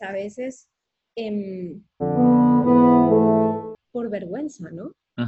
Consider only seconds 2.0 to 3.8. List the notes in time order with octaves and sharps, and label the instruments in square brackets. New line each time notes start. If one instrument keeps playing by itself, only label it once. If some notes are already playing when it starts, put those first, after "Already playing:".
Already playing: [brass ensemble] F2 D3
B3
G#2 E3 B3
A3